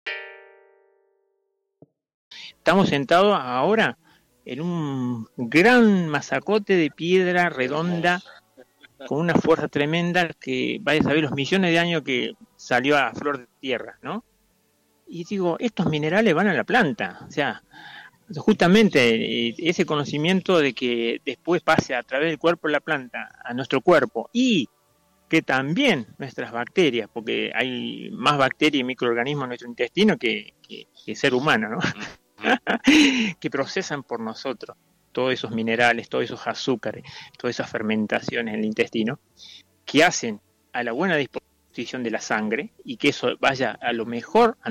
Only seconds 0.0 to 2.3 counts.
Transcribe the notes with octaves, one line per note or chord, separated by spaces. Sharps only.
G4 A4 A#4 D5 D#5